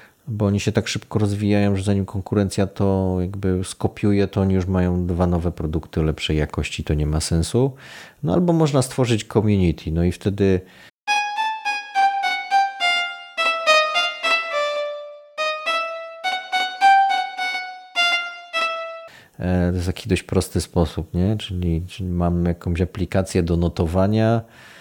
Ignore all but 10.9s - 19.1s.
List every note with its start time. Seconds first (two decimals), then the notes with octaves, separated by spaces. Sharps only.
11.08 G#5
11.36 A5
11.65 G#5
11.95 G5
12.23 F#5
12.51 G5
12.81 F5
13.38 E5
13.67 D#5
13.95 F5
14.23 E5
14.52 D5
15.38 D#5
15.66 E5
16.24 F#5
16.53 F#5
16.81 G5
17.10 F#5
17.38 F#5
17.96 F5
18.54 E5